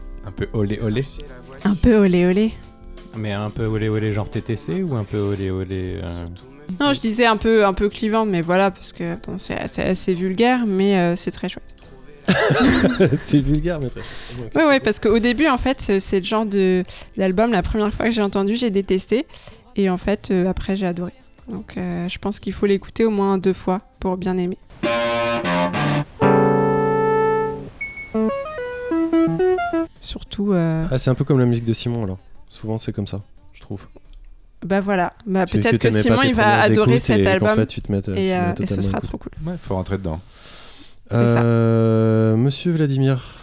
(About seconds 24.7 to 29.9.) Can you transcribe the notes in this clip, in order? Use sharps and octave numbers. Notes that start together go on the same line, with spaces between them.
F4 D5
F2
G#2 D3
C#3 G3 B3 A4
C#7
C#7
A3
C#5
D#5
B4
E4
E4
E3
F#4
F5
E4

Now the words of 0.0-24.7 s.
Un peu olé olé. Un peu olé olé. Mais un peu olé olé genre TTC ou un peu olé olé euh, Non, je disais un peu, un peu clivant, mais voilà, parce que bon, c'est assez, assez vulgaire, mais euh, c'est très chouette. C'est vulgaire, mais très. Oui, ouais, parce qu'au début, en fait, c'est- le genre de d'album, la première fois que j'ai entendu, j'ai détesté, et en fait, euh, après, j'ai adoré. Donc, euh, je pense qu'il faut l'écouter au moins deux fois pour bien aimer.